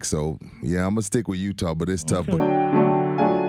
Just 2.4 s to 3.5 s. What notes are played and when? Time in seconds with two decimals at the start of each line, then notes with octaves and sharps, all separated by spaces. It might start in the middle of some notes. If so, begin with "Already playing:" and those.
Already playing: D3 F#3 A3 D4 G5
2.73 D3 F#3 A3 D4
3.18 F#3 A3 D4 F4 G#5